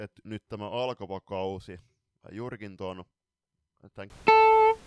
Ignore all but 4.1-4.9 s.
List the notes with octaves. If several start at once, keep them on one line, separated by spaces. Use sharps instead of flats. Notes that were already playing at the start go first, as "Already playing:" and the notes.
A4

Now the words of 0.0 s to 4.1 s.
että nyt tämä alkava kausi, juurikin tuon tämän